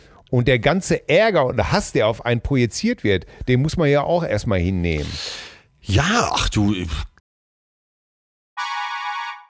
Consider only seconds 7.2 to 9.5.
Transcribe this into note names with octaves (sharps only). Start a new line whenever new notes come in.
G#5 A#5 B5 C#6 D6 F#6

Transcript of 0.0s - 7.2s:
Und der ganze Ärger und Hass, der auf einen projiziert wird, den muss man ja auch erstmal hinnehmen. Ja, ach du,